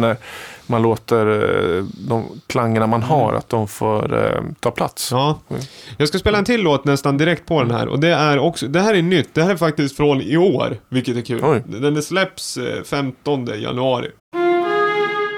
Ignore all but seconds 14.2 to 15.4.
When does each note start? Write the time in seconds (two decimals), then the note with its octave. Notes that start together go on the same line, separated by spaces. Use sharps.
14.34 F4
14.66 G#4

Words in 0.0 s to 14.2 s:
när man låter eh, de klangerna man har att de får eh, ta plats. Ja. Mm. Jag ska spela en till låt nästan direkt på den här. Och det är också, det här är nytt. Det här är faktiskt från i år, vilket är kul. Oj. Den släpps eh, 15 januari.